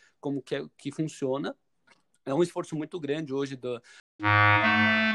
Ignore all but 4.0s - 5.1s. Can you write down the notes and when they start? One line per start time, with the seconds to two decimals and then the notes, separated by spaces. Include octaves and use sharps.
4.22 G#2
4.62 A3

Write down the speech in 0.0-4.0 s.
como que, é, que funciona, é um esforço muito grande hoje do,